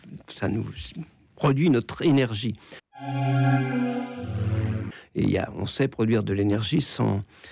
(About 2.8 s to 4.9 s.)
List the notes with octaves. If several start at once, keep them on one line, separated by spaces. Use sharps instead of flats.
C3 C#4 F5 G5 G#5
B3
F#2 A2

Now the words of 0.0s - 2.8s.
ça nous produit notre énergie.